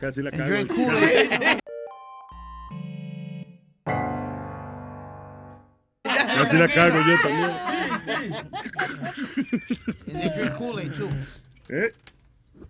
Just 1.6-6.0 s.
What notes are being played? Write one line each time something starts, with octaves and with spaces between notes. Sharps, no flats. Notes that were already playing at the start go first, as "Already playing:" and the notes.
A#4 D5
G5 C6
A#1 C6
D3 F3 G3
G1 D2 B2 F#5 B6 C7